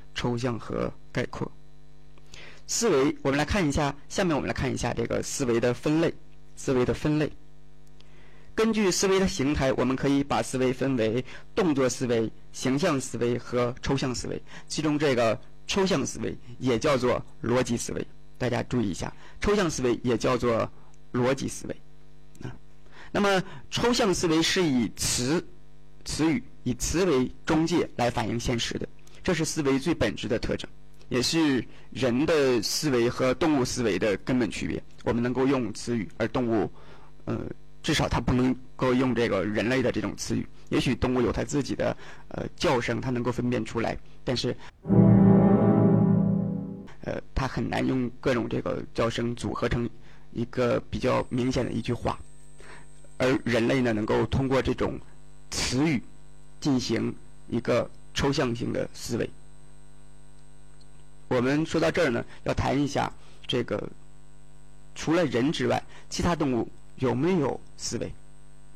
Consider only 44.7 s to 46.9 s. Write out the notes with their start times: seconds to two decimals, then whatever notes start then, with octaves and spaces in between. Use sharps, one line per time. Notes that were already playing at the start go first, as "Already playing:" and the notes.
44.88 A1 A#2 E3 G3 G#3 C#4